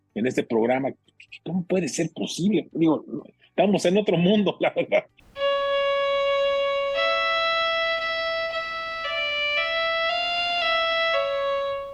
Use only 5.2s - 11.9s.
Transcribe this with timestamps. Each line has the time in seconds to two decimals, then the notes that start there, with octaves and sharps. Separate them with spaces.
5.38 C#5
6.95 E5
8.00 E5
8.52 E5
9.05 D5
9.57 E5
10.09 F5
10.61 E5
11.13 C#5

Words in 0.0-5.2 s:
en este programa. ¿Cómo puede ser posible? Digo, estamos en otro mundo, la verdad.